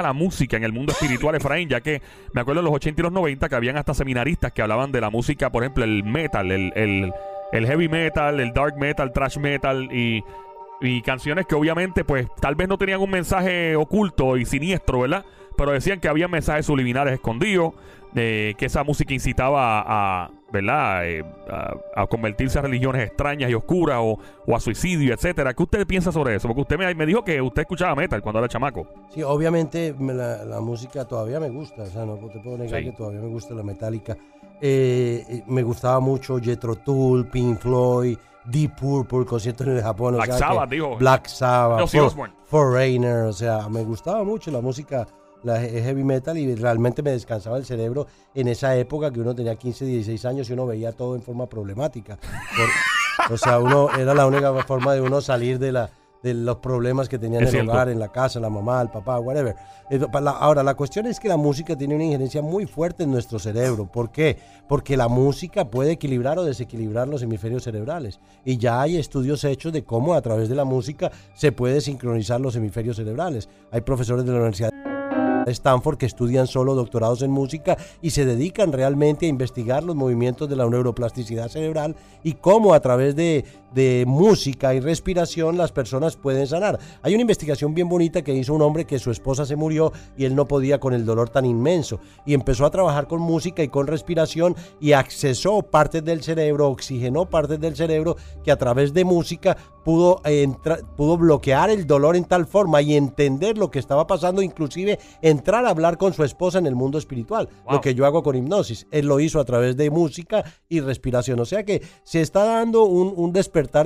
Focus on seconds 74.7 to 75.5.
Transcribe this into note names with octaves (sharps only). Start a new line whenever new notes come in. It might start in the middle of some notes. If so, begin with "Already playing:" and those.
Already playing: C#4
C#4
C4 D#4
F#4